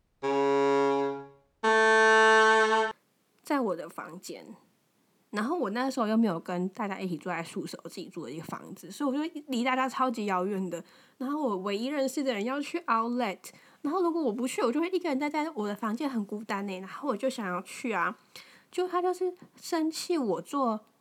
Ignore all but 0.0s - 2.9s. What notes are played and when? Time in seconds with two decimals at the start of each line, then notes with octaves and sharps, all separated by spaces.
0.23 C#3
1.64 A3